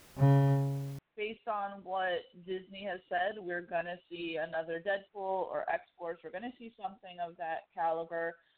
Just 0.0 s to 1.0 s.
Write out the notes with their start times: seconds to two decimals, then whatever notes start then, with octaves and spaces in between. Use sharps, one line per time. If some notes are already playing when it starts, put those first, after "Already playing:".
0.18 C#3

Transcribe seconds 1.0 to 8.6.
based on what Disney has said, we're going to see another Deadpool or X Force. We're going to see something of that caliber